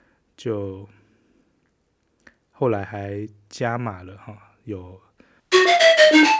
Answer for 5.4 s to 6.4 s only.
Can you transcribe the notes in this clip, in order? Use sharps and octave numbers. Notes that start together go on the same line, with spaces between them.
F#4
F5
E5
D#5
D#4
A5